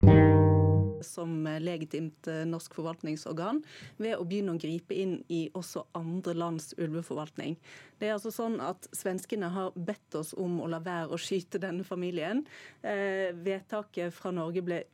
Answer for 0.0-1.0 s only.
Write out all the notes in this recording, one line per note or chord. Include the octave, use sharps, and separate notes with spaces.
G2 D#3